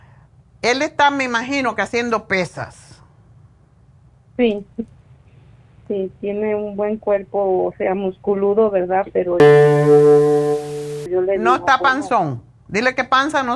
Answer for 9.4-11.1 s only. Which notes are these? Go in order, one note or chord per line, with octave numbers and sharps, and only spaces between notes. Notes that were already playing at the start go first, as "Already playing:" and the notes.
Already playing: D3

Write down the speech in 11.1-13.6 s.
yo le No digo, está panzón. Dile que panza no